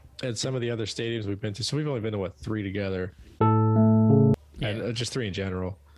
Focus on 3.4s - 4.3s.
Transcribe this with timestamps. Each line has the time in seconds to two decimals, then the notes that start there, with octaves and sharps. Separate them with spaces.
3.41 A2 A4
3.76 A3
4.10 C#3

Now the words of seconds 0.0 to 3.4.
at some of the other stadiums we've been to. So we've only been to what three together,